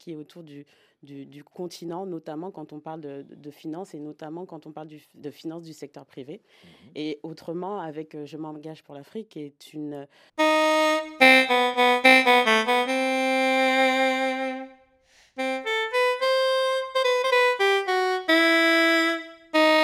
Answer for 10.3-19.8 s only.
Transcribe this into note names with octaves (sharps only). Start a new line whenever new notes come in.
D#4
C4
B3
B3
C4
B3
A3
B3
C4
C4
A4
B4
C5
C5
B4
C5
B4
G4
F#4
E4
D#4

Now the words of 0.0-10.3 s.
qui est autour du, du, continent, notamment quand on parle de, de, finances et notamment quand on parle de finances du secteur privé. Mhm. Et autrement, avec euh, Je m'engage pour l'Afrique, qui est une,